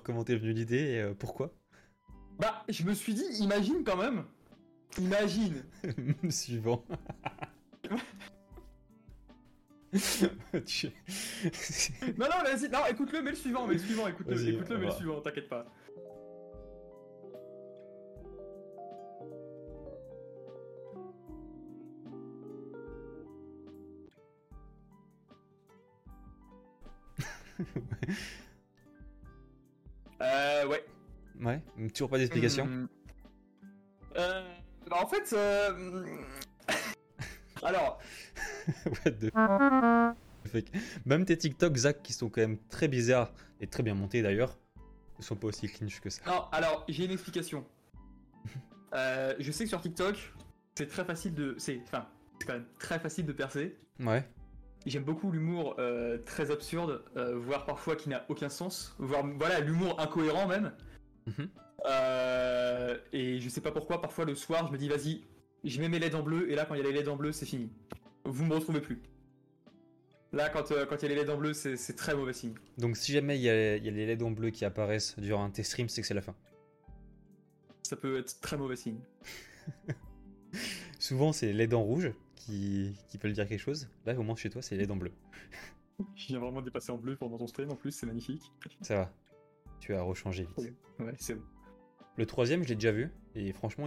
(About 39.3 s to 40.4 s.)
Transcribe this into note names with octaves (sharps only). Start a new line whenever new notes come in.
A3
G3
C#4
C4
A#3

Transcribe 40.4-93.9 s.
fuck. Même tes TikTok, Zach, qui sont quand même très bizarres et très bien montés d'ailleurs, ne sont pas aussi clinch que ça. non, alors j'ai une explication. Euh, je sais que sur TikTok, c'est très facile de, c'est, enfin, c'est quand même très facile de percer. Ouais. J'aime beaucoup l'humour euh, très absurde, euh, voire parfois qui n'a aucun sens, voire voilà l'humour incohérent même. Mhm. Euh, et je sais pas pourquoi, parfois le soir, je me dis vas-y, je mets mes LED en bleu, et là quand il y a les LED en bleu, c'est fini. Vous me retrouvez plus. Là, quand euh, quand il y a les LED en bleu, c'est très mauvais signe. Donc si jamais il y, y a les LED en bleu qui apparaissent durant tes streams, c'est que c'est la fin. Ça peut être très mauvais signe. Souvent, c'est les LED en rouge qui, qui veulent dire quelque chose. Là, au moins chez toi, c'est les LED en bleu. Je viens vraiment de dépasser en bleu pendant ton stream en plus, c'est magnifique. Ça va. Tu as rechangé vite. Ouais, c'est bon. Le troisième, je l'ai déjà vu, et franchement,